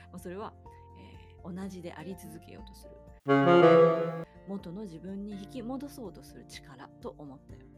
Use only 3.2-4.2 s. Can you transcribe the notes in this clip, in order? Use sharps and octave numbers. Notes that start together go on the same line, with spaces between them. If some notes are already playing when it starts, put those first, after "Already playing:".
C#3
F3
E3